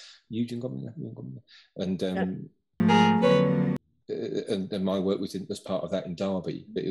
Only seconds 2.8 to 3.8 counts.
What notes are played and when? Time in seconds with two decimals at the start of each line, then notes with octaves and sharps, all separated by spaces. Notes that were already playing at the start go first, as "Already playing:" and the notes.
Already playing: G#2 F3 A3
2.88 G#4 A#4
3.22 F2 D3 F#3 A#3 B4 C#5